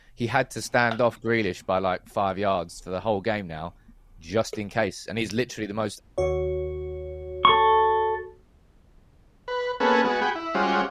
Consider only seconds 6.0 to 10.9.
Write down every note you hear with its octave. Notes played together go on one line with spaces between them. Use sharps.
D#2 F#4 C#5
A4 C#6
B4
A#3 B3 C#4 G#4 A4 B4
G#3 B3 F#4
F#4 G#4 G5 B5
E4
G3 G#3 C#4 F4 F#4 C5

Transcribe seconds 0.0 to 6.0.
He had to stand off Grealish by like five yards for the whole game now, just in case. And he's literally the most.